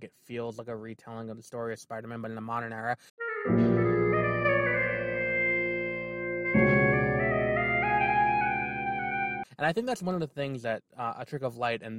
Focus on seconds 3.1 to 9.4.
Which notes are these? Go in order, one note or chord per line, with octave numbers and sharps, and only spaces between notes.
A#4
A4
G#4
A#1 A#2 F#3 B3 G4
A4
G#4
D#5
D5
D5
C#5
B4
C5
C5
C#2 B2 G#3 C#5
D5
E5
D#5
F5
G#5
G5
G#5
F#5
G5
G5
F#5
G5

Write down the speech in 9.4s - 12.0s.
And I think that's one of the things that uh, A Trick of Light and